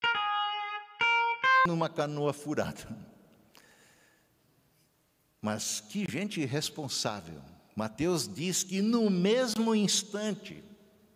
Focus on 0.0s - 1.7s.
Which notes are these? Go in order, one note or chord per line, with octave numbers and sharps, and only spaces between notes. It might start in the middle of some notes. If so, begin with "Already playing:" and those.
A#4
G#4
A#4
C5